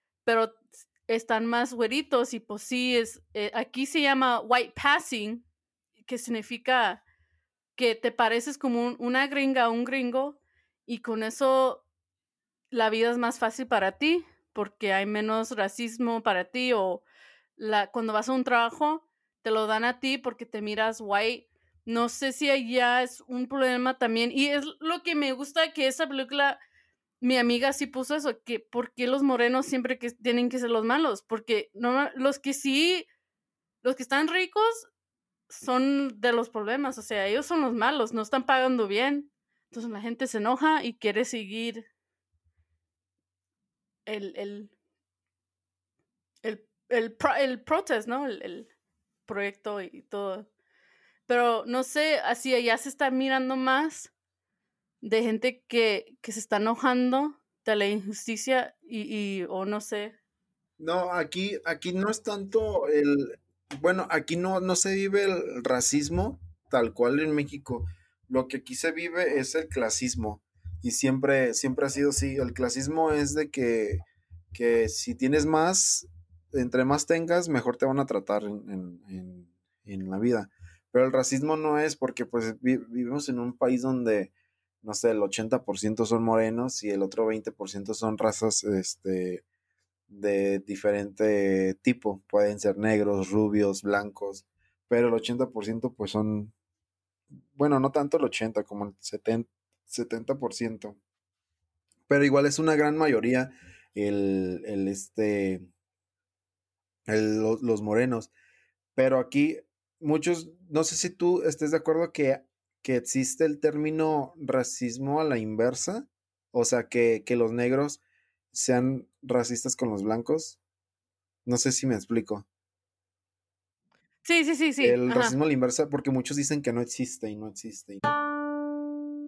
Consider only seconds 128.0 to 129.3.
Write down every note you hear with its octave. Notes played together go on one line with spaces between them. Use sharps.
D4